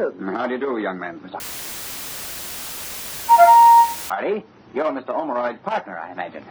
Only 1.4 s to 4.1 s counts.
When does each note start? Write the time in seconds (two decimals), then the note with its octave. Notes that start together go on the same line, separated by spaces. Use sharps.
3.29 A#5
3.38 F5
3.47 A#5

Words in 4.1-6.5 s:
Hardy, you're Mr. Ormeroyd's partner, I imagine.